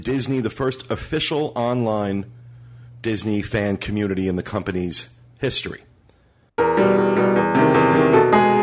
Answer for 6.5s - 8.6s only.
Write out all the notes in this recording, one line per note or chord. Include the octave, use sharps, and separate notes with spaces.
E2 A#4
B2 G3
E2
B2 G3
E2
C3 D#3
E2
C3 D#3
B2 A4
G#3 G#4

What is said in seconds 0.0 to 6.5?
Disney, the first official online Disney fan community in the company's history.